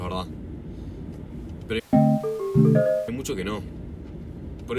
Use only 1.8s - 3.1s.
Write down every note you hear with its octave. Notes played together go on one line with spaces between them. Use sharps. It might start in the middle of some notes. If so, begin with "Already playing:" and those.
D3 A3 C4 D#5 G5
A4
G4
C3 D#3 A3 D4 G4
A4
C5 D#5
C5 D#5